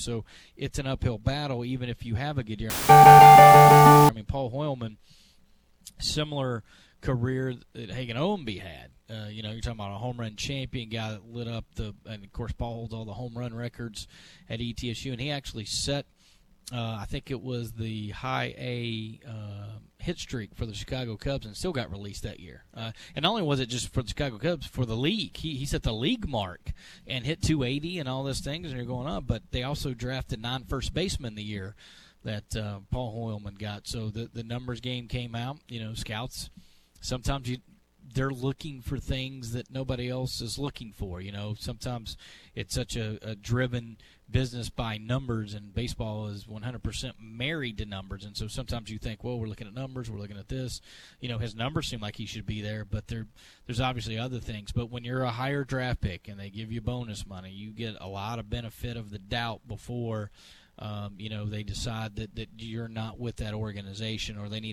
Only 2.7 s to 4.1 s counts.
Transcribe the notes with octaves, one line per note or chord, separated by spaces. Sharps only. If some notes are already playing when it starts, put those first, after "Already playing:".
D3 G5
D3 G5
D3 F5
D3 D5
D3
D3
D4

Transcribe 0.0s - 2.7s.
So it's an uphill battle, even if you have a good year.